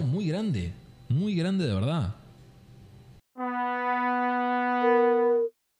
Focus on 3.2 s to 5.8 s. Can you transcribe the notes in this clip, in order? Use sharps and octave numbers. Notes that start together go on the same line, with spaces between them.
B3
A#4